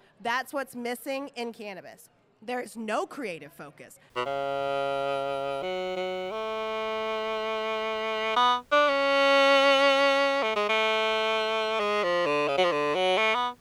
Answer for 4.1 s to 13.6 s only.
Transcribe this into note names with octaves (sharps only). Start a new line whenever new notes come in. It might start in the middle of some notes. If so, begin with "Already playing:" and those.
B2
C#3
F#3
F#3
A3
B3
D4
C#4
A3
G#3
A3
G#3
F3
D3
C#3
F#3
F3
D3
F#3
A3
B3